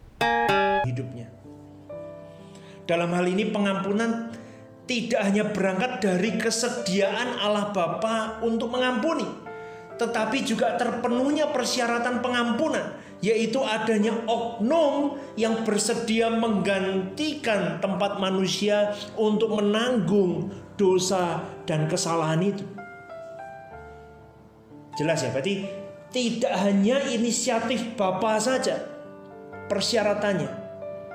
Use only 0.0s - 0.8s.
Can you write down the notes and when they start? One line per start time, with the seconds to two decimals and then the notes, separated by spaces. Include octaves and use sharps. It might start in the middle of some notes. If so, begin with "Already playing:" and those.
0.21 A#3 G#5
0.49 G3